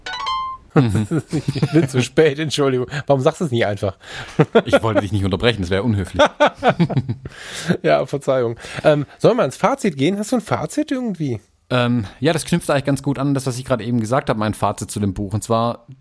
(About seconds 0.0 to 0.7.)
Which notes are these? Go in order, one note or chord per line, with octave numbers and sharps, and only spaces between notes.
F#5
B5
C#6
C6